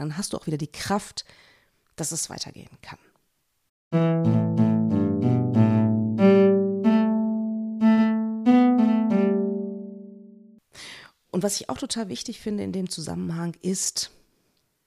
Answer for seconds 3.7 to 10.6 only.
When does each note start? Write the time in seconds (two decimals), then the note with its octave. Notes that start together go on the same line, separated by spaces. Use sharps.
3.93 E3
4.25 A2
4.58 A2
4.90 G2
5.22 B2
5.55 A2
6.19 G3
6.85 A3
7.82 A3
8.46 B3
8.79 A3
9.11 G3